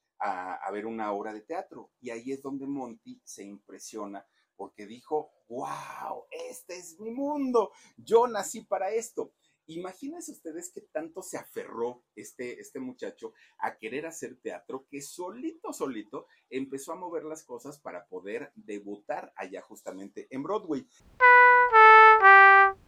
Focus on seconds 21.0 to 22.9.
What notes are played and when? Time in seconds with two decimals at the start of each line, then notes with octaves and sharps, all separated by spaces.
21.22 B4
21.72 A4
22.22 G4